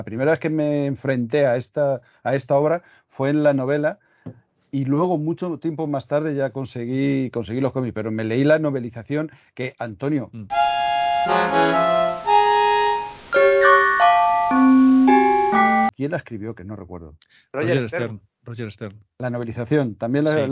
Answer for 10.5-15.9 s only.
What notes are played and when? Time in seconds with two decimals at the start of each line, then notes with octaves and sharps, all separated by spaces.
10.51 F5 G#5
11.27 F3 F#3 G#3
11.50 E3 C#4 G#4
11.72 F3 E5
12.27 G#4 G#5 A#5
13.33 G4 C#5 F6
13.61 C#6 D6 F#6 G6 A6 A#6
14.00 F5 A5 D6
14.51 C4
15.08 F#4 G4 G#5
15.52 A3 G5 D6 B6